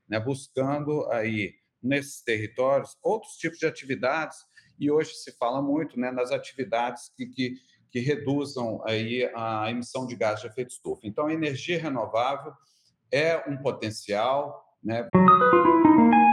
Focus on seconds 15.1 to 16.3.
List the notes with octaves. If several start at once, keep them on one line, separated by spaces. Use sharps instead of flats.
F#3
D#6
B4
F4
E4
D#4
A#3
G#5